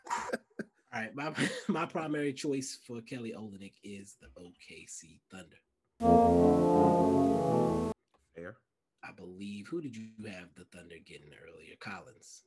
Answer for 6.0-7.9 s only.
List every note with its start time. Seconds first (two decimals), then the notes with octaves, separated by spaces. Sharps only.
6.01 F2 A#3
6.19 F2
6.38 D3 A3
6.56 F3
6.74 F#2 G#3
6.93 F#2
6.98 A3
7.11 C#3
7.23 A3
7.30 E3
7.47 B2 A3
7.66 E2